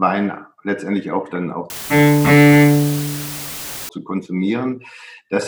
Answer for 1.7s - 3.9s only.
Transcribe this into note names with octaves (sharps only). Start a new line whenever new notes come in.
D3
D3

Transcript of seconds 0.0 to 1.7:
Wein letztendlich auch dann auch